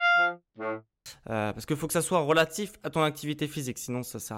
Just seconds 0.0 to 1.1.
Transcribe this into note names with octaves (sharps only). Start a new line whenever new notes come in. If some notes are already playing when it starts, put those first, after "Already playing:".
Already playing: F5
F3
A2